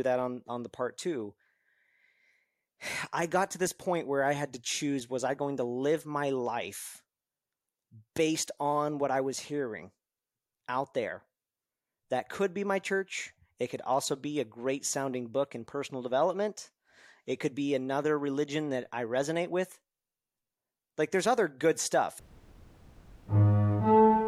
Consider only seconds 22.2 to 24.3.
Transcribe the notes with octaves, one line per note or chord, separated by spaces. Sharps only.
G#2
A3